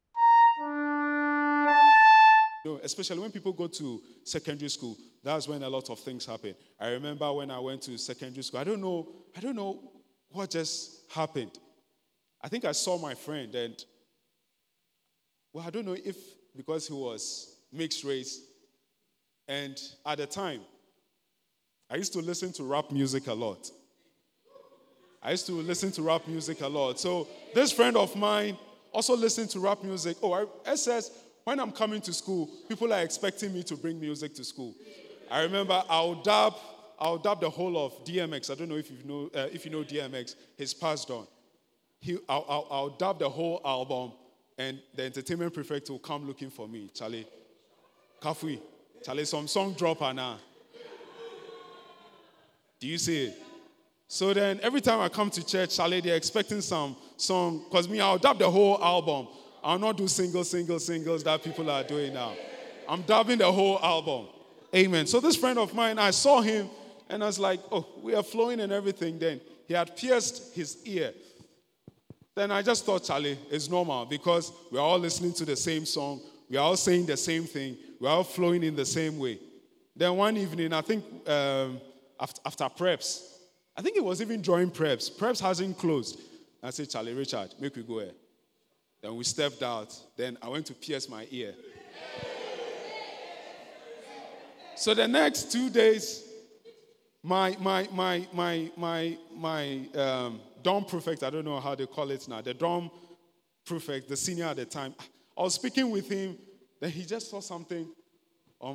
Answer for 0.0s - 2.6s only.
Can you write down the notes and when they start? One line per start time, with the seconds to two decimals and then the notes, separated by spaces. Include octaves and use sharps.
0.17 A#5
0.59 D4
1.67 A5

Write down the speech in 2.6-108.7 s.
know, especially when people go to secondary school, that's when a lot of things happen. I remember when I went to secondary school, I don't know, I don't know what just happened. I think I saw my friend and well, I don't know if because he was mixed race. And at the time, I used to listen to rap music a lot. I used to listen to rap music a lot. So this friend of mine also listened to rap music. Oh, it says when I'm coming to school, people are expecting me to bring music to school. I remember I'll dub, I'll dub the whole of DMX. I don't know if you know uh, if you know DMX. He's passed on. He, I'll, I'll, I'll dub the whole album, and the entertainment prefect will come looking for me. Charlie, Kafui, Charlie, some song dropper now. Do you see it? So then every time I come to church, Charlie, they're expecting some song, because me, I'll dub the whole album. I'll not do single, single, singles that people are doing now. I'm dubbing the whole album. Amen. So this friend of mine, I saw him and I was like, oh, we are flowing and everything. Then he had pierced his ear. Then I just thought, Charlie, it's normal because we're all listening to the same song. We're all saying the same thing. We're all flowing in the same way. Then one evening, I think um, after, after preps, I think it was even during preps. Preps hasn't closed. I said, Charlie, Richard, make we go here. Then we stepped out. Then I went to pierce my ear. So the next two days, my my my my my my um, dorm prefect, I don't know how they call it now, the dorm prefect, the senior at the time, I was speaking with him, then he just saw something on